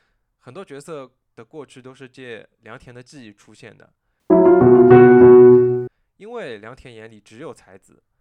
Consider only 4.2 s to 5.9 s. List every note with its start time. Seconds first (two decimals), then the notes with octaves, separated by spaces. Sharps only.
4.30 F#3 E4
4.45 F4
4.61 B2 F#4
4.75 F4
4.90 B2 F#4
5.21 B2